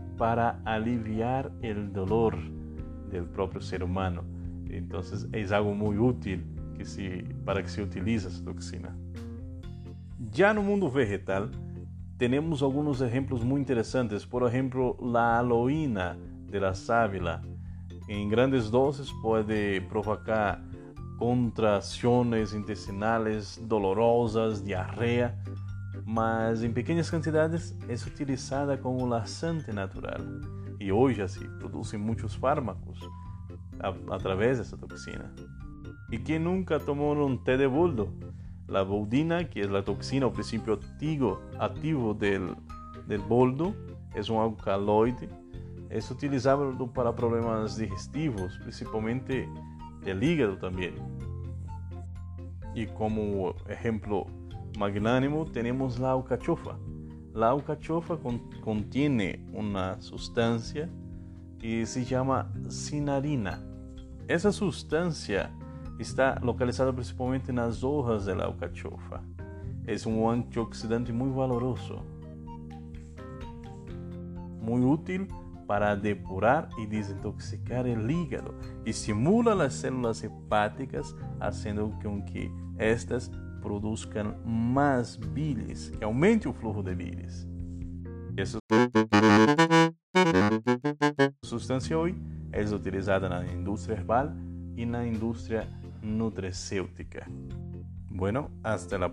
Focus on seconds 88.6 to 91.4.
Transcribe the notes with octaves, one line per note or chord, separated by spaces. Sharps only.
A2
B2
A2
G#2
A2
G#2
A2
D3
E3
E3
F#3
E3
F#2
G#2
A2
B2
D3
D3
C#3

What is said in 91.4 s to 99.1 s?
sustancia hoy es utilizada en la industria herbal y en la industria nutracéutica. Bueno, hasta la